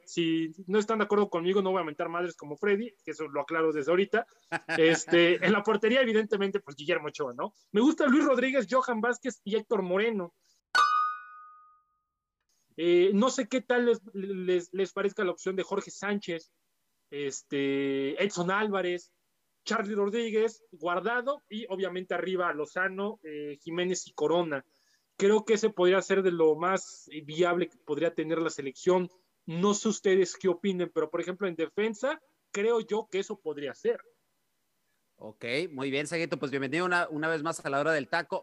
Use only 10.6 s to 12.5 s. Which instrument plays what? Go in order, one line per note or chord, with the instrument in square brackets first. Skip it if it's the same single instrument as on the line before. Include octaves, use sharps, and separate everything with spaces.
[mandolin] D#6 F#6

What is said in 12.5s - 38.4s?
Eh, no sé qué tal les, les, les, parezca la opción de Jorge Sánchez este, Edson Álvarez, Charlie Rodríguez, Guardado y obviamente arriba Lozano, eh, Jiménez y Corona. Creo que ese podría ser de lo más viable que podría tener la selección. No sé ustedes qué opinen, pero por ejemplo en defensa, creo yo que eso podría ser. Ok, muy bien, Seguito. Pues bienvenido una, una vez más a la hora del taco.